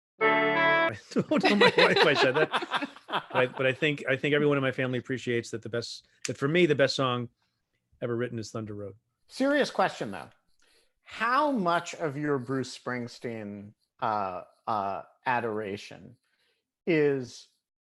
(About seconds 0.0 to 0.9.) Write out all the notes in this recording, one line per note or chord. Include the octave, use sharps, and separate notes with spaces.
D3 F#3 A3 A4
E4